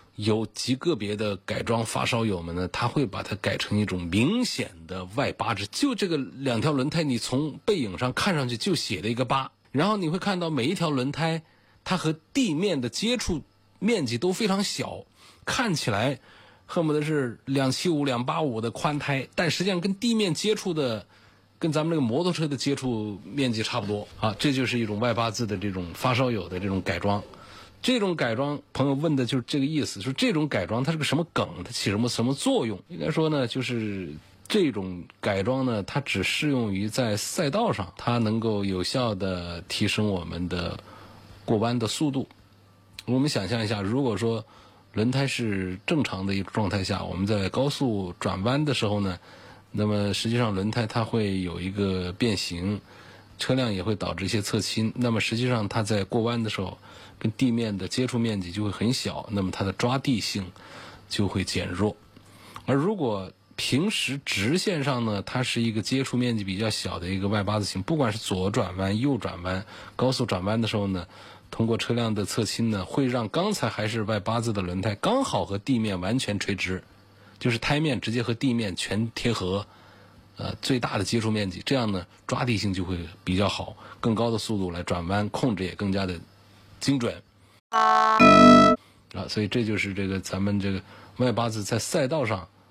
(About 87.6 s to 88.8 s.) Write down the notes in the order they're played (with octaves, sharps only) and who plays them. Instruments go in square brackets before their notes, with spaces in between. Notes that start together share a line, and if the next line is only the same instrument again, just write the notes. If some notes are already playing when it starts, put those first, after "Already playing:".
[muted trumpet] A3 [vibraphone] F#5
[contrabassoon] G1 [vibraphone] B3 A4 D#5 [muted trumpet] E5